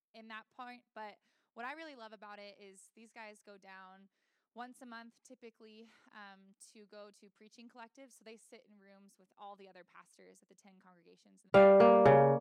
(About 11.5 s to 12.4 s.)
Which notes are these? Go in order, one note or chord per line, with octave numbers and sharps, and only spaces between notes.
G3 F5
A#3
C#3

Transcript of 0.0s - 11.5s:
in that point. But what I really love about it is these guys go down once a month typically um, to go to preaching collectives. So they sit in rooms with all the other pastors at the 10 congregations and